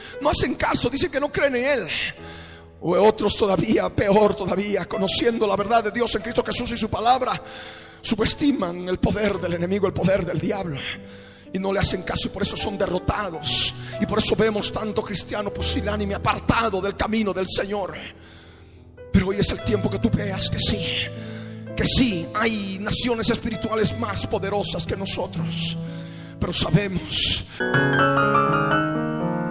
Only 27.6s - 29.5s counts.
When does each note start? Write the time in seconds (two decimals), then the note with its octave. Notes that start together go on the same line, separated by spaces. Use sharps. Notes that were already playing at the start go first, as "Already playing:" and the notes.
Already playing: F#3 B3 F#6 G#6
27.74 C#3 F#6 G#6
27.93 G6
27.99 C#4 E6 F#6
28.17 D#6 F6
28.22 G#3
28.34 D6 E6
28.46 D#3
28.53 D#6 F6
28.71 D#4 E6 F#6
28.95 A#3
29.20 F3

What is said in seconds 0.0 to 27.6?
No hacen caso, dicen que no creen en él. O otros todavía, peor todavía, conociendo la verdad de Dios en Cristo Jesús y su palabra, subestiman el poder del enemigo, el poder del diablo. Y no le hacen caso y por eso son derrotados. Y por eso vemos tanto cristiano pusilánime apartado del camino del Señor. Pero hoy es el tiempo que tú veas que sí, que sí, hay naciones espirituales más poderosas que nosotros pero sabemos